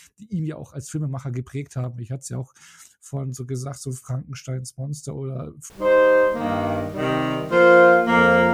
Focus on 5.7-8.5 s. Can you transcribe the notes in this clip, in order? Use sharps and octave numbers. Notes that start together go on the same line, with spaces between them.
G3 D#4 C5
G2 D#3 A#3
C3 D#3 G3
F3 A#3 F4 C5
F2 F3 A#3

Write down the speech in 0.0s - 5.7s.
die ihm ja auch als Filmemacher geprägt haben. Ich hatte es ja auch vorhin so gesagt, so Frankensteins Monster oder